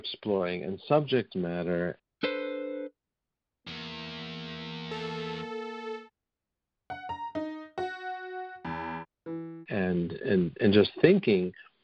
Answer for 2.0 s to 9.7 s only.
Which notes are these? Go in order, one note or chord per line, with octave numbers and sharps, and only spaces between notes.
D4 A4 B4 C5
E2 A#3
A4
F#5
A#5
D#4
F#4
E2
E3